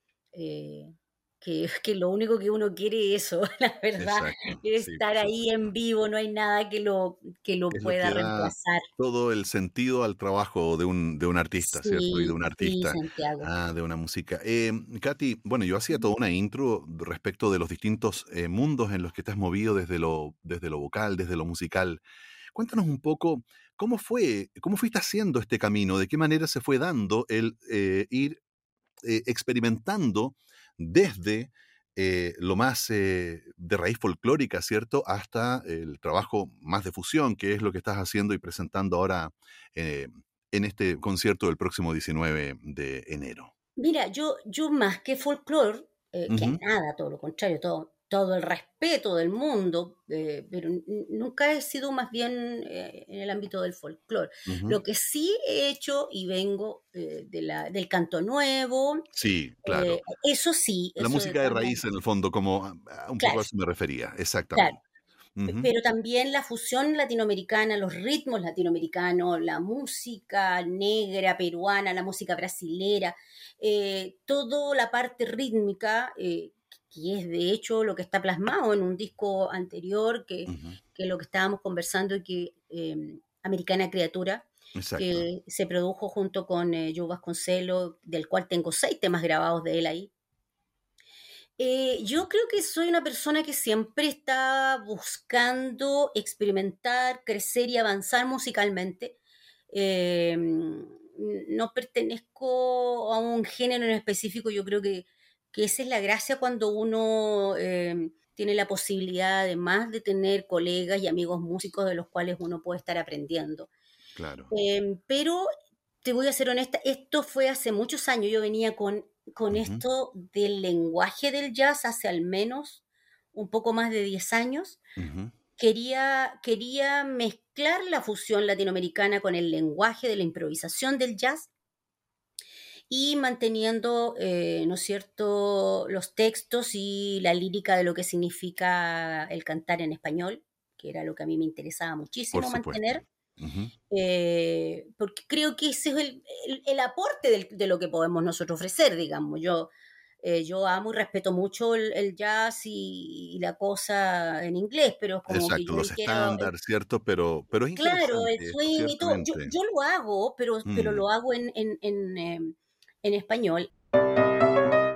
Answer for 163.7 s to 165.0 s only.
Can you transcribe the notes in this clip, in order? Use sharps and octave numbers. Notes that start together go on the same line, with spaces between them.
C2 D5
C2 D#5
C2 E5
C#5
C2
D#5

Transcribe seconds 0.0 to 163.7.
Eh, que, que, lo único que uno quiere es eso, la verdad, es estar ahí en vivo, no hay nada que lo, que lo pueda reemplazar. Todo el sentido al trabajo de un, de un artista, ¿cierto? Y de un artista. Ah, de una música. Eh, Katy, bueno, yo hacía toda una intro respecto de los distintos eh, mundos en los que te has movido desde lo, desde lo vocal, desde lo musical. Cuéntanos un poco cómo fue, cómo fuiste haciendo este camino, de qué manera se fue dando el eh, ir eh, experimentando desde eh, lo más eh, de raíz folclórica, ¿cierto? Hasta el trabajo más de fusión, que es lo que estás haciendo y presentando ahora en este concierto del próximo 19 de enero. Mira, yo, yo más que folclore, que nada, todo lo contrario, todo, todo el respeto del mundo, eh, pero nunca he sido más bien eh, en el ámbito del folclore. Lo que sí he hecho y vengo eh, de la, del canto nuevo. Sí, claro. eso sí. La música de, raíz, en el fondo, como un poco a eso me refería, exactamente. Pero también la fusión latinoamericana, los ritmos latinoamericanos, la música negra, peruana, la música brasilera, toda la parte rítmica que es de hecho lo que está plasmado en un disco anterior, que, que lo que estábamos conversando y que eh, Americana Criatura, que se produjo junto con eh, Joe Vasconcelo, del cual tengo seis temas grabados de él ahí. Eh, yo creo que soy una persona que siempre está buscando experimentar, crecer y avanzar musicalmente. Eh, no pertenezco a un género en específico, yo creo que que esa es la gracia cuando uno eh, tiene la posibilidad además de tener colegas y amigos músicos de los cuales uno puede estar aprendiendo. Claro. Eh, pero te voy a ser honesta, esto fue hace muchos años, yo venía con, con esto del lenguaje del jazz hace al menos un poco más de 10 años. Quería, quería mezclar la fusión latinoamericana con el lenguaje de la improvisación del jazz y manteniendo, eh, ¿no es cierto?, los textos y la lírica de lo que significa el cantar en español, que era lo que a mí me interesaba muchísimo mantener. Eh, porque creo que ese es el, aporte de lo que podemos nosotros ofrecer, digamos. Yo, eh, yo amo y respeto mucho el, jazz y, la cosa en inglés, pero es como Exacto, los estándares, ¿cierto? Pero, pero es Claro, el swing y todo. Yo, lo hago, pero, pero mm. lo hago en, em, en español.